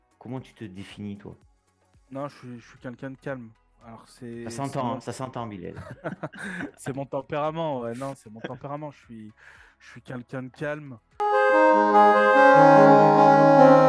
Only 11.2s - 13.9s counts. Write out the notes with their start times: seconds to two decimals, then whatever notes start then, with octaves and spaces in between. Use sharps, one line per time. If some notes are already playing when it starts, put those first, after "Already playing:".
Already playing: G#4
11.33 C5
11.53 D#4
11.74 G#3
11.93 G#4
12.15 C5
12.35 C#4
12.56 D#3
12.76 G#3
12.96 D#3
13.17 C#4
13.37 D#3
13.58 C4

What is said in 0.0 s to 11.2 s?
Comment tu te définis toi? Non, je suis, je suis quelqu'un de calme. Alors c'est. Ça s'entend, ça s'entend, Bilal. c'est mon tempérament, ouais, non, c'est mon tempérament. Je suis, je suis quelqu'un de calme.